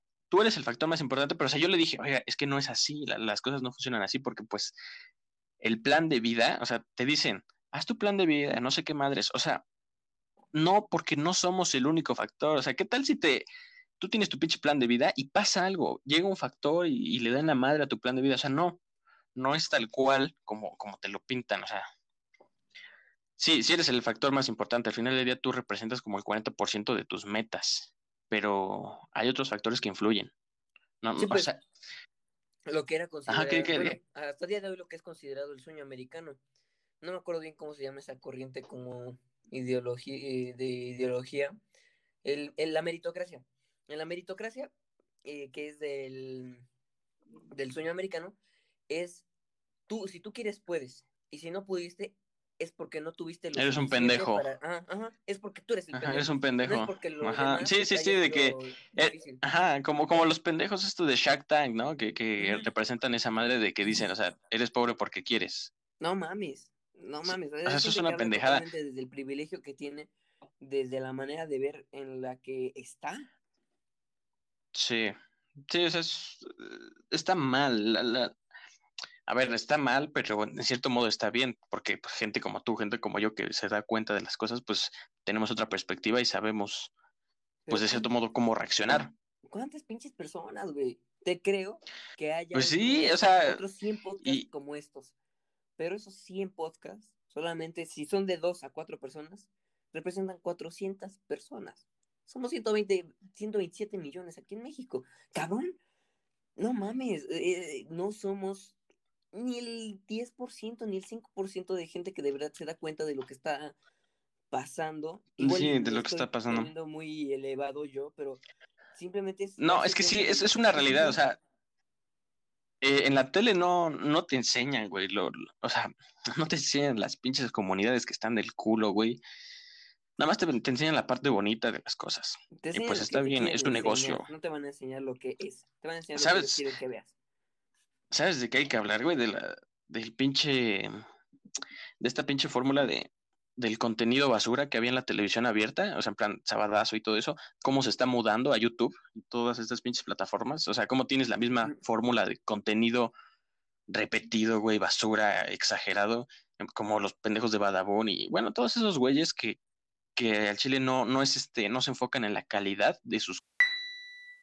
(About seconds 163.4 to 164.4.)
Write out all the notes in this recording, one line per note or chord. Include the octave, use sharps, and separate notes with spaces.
B6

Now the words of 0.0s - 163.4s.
tú eres el factor más importante, pero o sea, yo le dije, oiga, es que no es así, las cosas no funcionan así porque pues el plan de vida, o sea, te dicen, haz tu plan de vida, no sé qué madres, o sea, no, porque no somos el único factor, o sea, ¿qué tal si te, tú tienes tu pinche plan de vida y pasa algo, llega un factor y, le dan la madre a tu plan de vida, o sea, no, no es tal cual como, como te lo pintan, o sea, sí, sí eres el factor más importante, al final del día tú representas como el 40% de tus metas, pero hay otros factores que influyen. No, pues, sea, lo que era considerado, hasta el día de hoy lo que es considerado el sueño americano. No me acuerdo bien cómo se llama esa corriente como ideología, eh, de ideología. El, la meritocracia. En la meritocracia, eh, que es del, del sueño americano, es tú, si tú quieres, puedes. Y si no pudiste, es porque no tuviste lo Eres un pendejo. Ajá, ajá, es porque tú eres el pendejo. Eres un pendejo. ajá. Sí, sí, sí, de que. Eh, ajá, como, como los pendejos esto de Shark Tank, ¿no? Que, que representan esa madre de que dicen, o sea, eres pobre porque quieres. No mames. No mames. O sea, eso es una pendejada. Desde el privilegio que tiene, desde la manera de ver en la que está. Sí. Sí, o sea, está mal. La, la, a ver, está mal, pero en cierto modo está bien, porque pues, gente como tú, gente como yo que se da cuenta de las cosas, pues tenemos otra perspectiva y sabemos, pues de cierto modo, cómo reaccionar. ¿Cuántas pinches personas, güey? Te creo que haya pues sí, o sea, otros 100 podcasts como estos. Pero esos 100 podcasts, solamente si son de 2 a 4 personas, representan 400 personas. Somos 120, 127 millones aquí en México. Cabrón, no mames, eh, eh, no somos ni el 10% ni el 5% de gente que de verdad se da cuenta de lo que está pasando. sí, de lo que está pasando. muy elevado yo, pero simplemente es... No, es que sí, es, es una realidad, o sea, eh, en la tele no, no te enseñan, güey, lo, o sea, no te enseñan las pinches comunidades que están del culo, güey. Nada más te, enseñan la parte bonita de las cosas. y pues está bien, es un negocio. No te van a enseñar lo que es, te van a enseñar lo que quieren que veas. ¿Sabes de qué hay que hablar, güey? De la, del pinche, de esta pinche fórmula de, del contenido basura que había en la televisión abierta, o sea, en plan sabadazo y todo eso, cómo se está mudando a YouTube y todas estas pinches plataformas, o sea, cómo tienes la misma fórmula de contenido repetido, güey, basura, exagerado, como los pendejos de Badabón y bueno, todos esos güeyes que, que al Chile no, no es este, no se enfocan en la calidad de sus